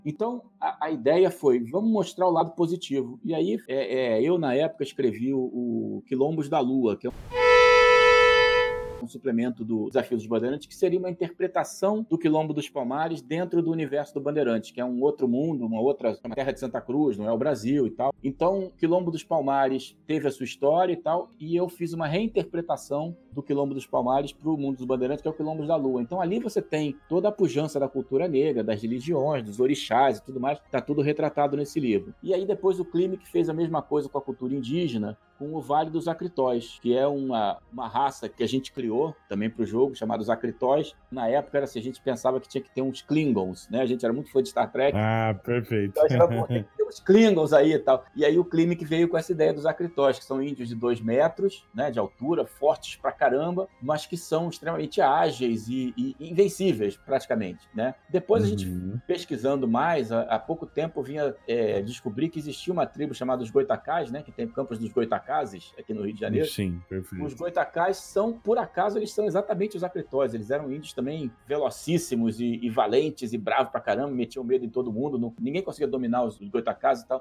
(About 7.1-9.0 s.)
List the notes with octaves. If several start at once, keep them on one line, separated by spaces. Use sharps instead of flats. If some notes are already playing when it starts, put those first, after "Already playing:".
A4 B4